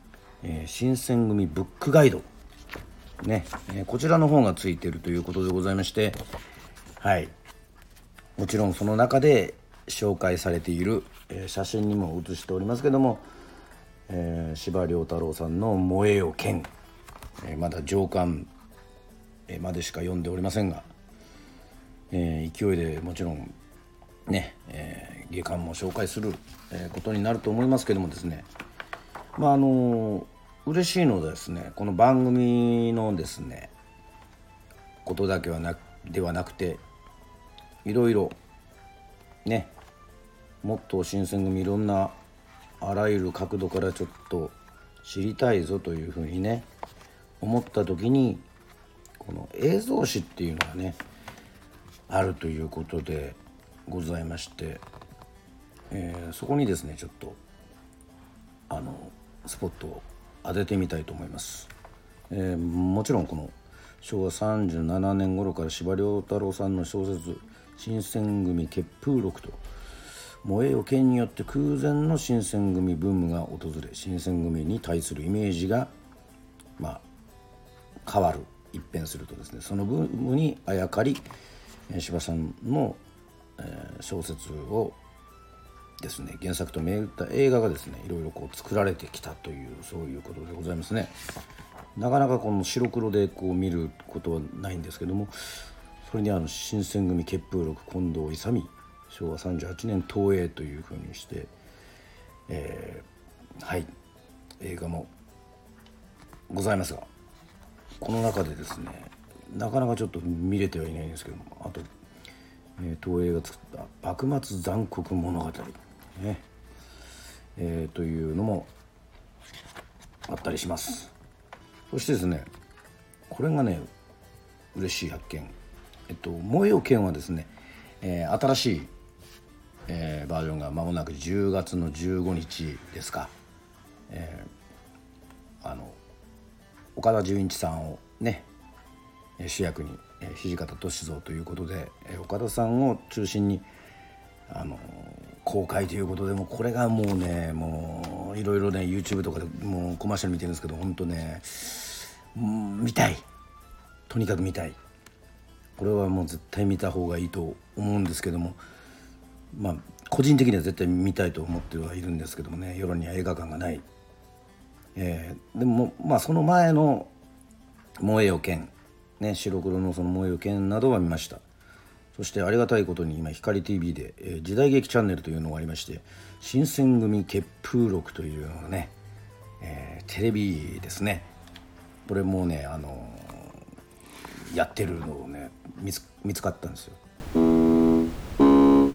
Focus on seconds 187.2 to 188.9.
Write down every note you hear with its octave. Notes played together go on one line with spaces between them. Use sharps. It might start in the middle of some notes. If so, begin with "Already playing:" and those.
E2
C#2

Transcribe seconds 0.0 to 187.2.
えー、新選組ブックガイド。ね、えー、こちらの方がついているということでございましてはい。もちろんその中で紹介されている、えー、写真にも写しておりますけども、えー、司馬太郎さんの「燃えよ剣」えー、まだ上巻、えまでしか読んでおりませんが、え勢いでもちろんね、え下巻も紹介する、えことになると思いますけどもですね。まああの嬉しいのですねこの番組のですねことだけはなではなくていろいろねもっと新選組いろんなあらゆる角度からちょっと知りたいぞというふうにね思った時にこの映像誌っていうのがねあるということでございまして、えー、そこにですねちょっとあのスポットを当ててみたいと思います。えー、もちろんこの 昭和37年頃から司馬太郎さんの小説 新選組結風録と。燃えよ剣によって空前の新選組ブームが訪れ新選組に対するイメージがまあ変わる一変するとですね。そのブームにあやかり司馬さんの、えー、小説をですね原作と銘打った映画がですねいろいろこう作られてきたというそういうことでございますね。なかなかこの白黒でこう見ることはないんですけどもそれにあの新選組血風録近藤勇 昭和38年東映というふうにして、えー、はい映画もございますがこの中でですねなかなかちょっと見れてはいないんですけどもあと、えー、東映が作った「幕末残酷物語」ねえー、というのもあったりします。そしてですねこれがね嬉しい発見。えっと「燃えよ剣」はですね、えー、新しい、えー、バージョンが間もなく10月の15日ですか、えー、あの岡田准一さんをね主役に土方歳三ということで岡田さんを中心にあの 公開ということでもこれがもうねもういろいろね YouTube とかでもうコマーシャル見てるんですけど本当ね 見たい。とにかく見たい。これはもう絶対見た方がいいと思うんですけどもまあ個人的には絶対見たいと思ってはいるんですけどもね世論には映画館がない、えー、でもまあその前の「燃えよ剣」ね白黒のその「燃えよ剣」などは見ました。そしてありがたいことに今光 TV で、えー、時代劇チャンネルというのがありまして 新選組血風録というのがね、えー、テレビですね。これもうねあの、やってるのをね見つ見つかったんですよ。